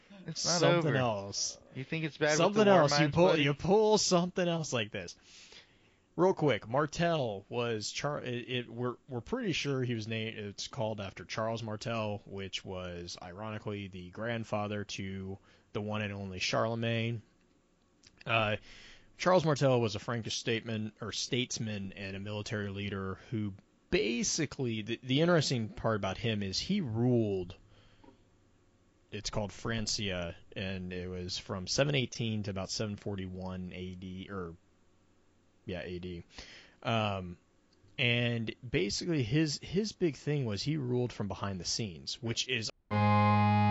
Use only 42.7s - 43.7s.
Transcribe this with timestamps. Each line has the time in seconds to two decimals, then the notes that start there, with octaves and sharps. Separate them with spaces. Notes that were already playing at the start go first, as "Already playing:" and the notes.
42.91 G#2 G#3 C5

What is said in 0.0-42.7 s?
it's something over. else, You think it's bad something else, you pull, buddy? you pull something else like this. Real quick, Martel was Char. It, it we're we're pretty sure he was named. It's called after Charles Martel, which was ironically the grandfather to the one and only Charlemagne. Uh, Charles Martel was a Frankish statesman or statesman and a military leader who basically the, the interesting part about him is he ruled. It's called Francia, and it was from 718 to about 741 AD, or yeah, AD. Um, and basically his his big thing was he ruled from behind the scenes, which is